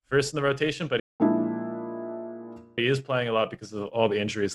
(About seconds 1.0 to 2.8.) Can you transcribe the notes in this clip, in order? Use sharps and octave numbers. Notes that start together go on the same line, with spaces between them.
A#2 F3 G#3 D4 E4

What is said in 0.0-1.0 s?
first in the rotation, but